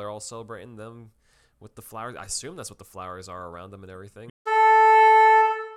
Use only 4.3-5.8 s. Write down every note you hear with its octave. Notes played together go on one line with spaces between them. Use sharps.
A4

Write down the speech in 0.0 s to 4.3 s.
They're all celebrating them with the flowers. I assume that's what the flowers are around them and everything.